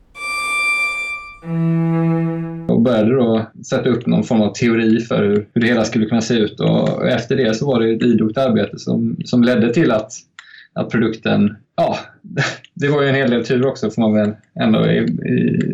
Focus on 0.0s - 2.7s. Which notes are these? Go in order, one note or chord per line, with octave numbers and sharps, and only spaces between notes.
D6
E3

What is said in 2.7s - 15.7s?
och började då sätta upp någon form av teori för hur, hur det hela skulle kunna se ut. Och efter det så var det ett idogt arbete som, som ledde till att, att produkten, ja, det var ju en hel del tur också får man väl ändå i, i,